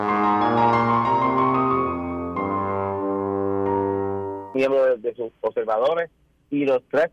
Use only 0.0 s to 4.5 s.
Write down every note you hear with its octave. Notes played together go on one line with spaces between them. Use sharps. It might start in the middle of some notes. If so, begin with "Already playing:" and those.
Already playing: G#2
C6
A#5
A#2 G#5
A#5
C6
C#6
C3 A#5
C6
C#6
D#6
F2 C#6
G2 C6
G2
A#5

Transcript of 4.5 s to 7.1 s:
miembro de, sus observadores, y los tres